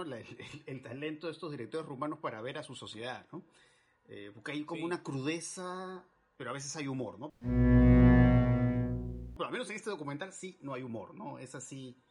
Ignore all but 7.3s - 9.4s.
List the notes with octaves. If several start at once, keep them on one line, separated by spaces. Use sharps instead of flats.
A#1 B2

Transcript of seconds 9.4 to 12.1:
Pero al menos en este documental sí no hay humor, ¿no? Es así